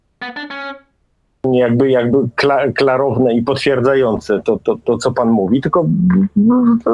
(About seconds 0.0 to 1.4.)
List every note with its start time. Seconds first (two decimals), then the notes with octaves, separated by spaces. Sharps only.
0.22 B3
0.37 D4
0.51 C#4